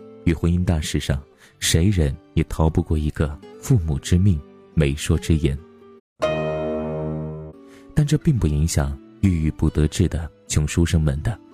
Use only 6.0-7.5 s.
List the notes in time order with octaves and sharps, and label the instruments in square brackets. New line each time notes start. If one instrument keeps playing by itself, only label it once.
[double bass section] D#2 [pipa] F4 D#5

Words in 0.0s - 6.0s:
与婚姻大事上，谁人也逃不过一个父母之命、媒妁之言。